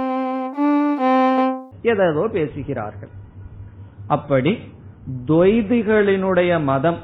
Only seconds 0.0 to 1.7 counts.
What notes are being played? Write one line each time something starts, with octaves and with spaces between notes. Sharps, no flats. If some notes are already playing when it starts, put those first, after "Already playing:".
Already playing: C4
D4
C4